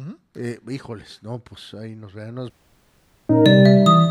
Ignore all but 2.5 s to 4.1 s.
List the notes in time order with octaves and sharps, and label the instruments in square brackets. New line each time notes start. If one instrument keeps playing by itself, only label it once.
[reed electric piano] A#2 C#4 D#4 [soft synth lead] A#4
[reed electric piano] C3 [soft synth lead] G3 [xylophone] D5
[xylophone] E5
[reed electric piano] E3 [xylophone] D#6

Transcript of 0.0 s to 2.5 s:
Eh, híjoles, no, pues ahí nos, nos